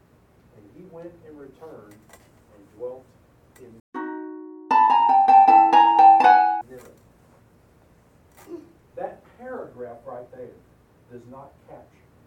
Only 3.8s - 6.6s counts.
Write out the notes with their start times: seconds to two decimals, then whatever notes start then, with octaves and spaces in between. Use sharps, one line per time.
3.94 D#4 F#4
4.71 A5 B5
4.90 G#5 A#5
5.09 G5 A5
5.28 G5 A5
5.48 E4 A4 G5 A5
5.73 G#5 A#5
5.99 G5 A5
6.20 A5
6.24 F#5 G#5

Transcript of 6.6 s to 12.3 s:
Nineveh. That paragraph right there does not capture